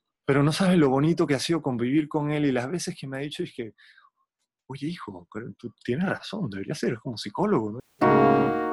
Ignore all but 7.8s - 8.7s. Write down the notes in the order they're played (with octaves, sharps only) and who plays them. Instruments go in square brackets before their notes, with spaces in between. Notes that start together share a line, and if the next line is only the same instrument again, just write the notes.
[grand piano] C#2 A2 A3 [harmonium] C#3 [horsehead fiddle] A#3 [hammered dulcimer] D#4 F#4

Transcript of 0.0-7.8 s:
pero, no sabes lo bonito que ha sido convivir con él y las veces que me ha dicho es que, oye hijo, tú tienes razón, debería ser como psicólogo, ¿no?